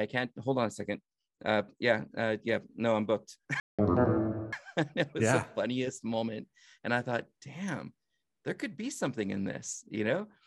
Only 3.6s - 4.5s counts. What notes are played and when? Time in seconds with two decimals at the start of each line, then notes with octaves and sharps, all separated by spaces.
3.79 G#2
3.88 F2
3.97 B2
4.06 A2